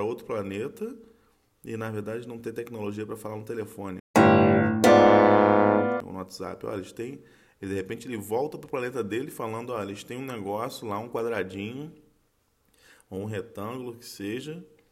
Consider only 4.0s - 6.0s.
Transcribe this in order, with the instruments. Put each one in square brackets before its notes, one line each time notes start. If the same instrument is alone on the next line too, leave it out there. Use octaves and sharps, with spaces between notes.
[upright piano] G1 [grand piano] A2 [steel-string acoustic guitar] G3
[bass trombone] G#2 [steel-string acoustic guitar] B3 [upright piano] F4 D5